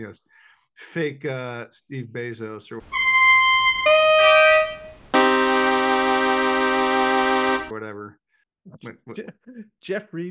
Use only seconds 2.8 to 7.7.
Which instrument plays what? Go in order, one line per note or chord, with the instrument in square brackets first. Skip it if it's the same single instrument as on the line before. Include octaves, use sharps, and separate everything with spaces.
[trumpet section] C6
[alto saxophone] D#5
[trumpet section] G4
[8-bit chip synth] C4 D#4 G4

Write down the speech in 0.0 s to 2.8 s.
You know, fake uh, Steve Bezos or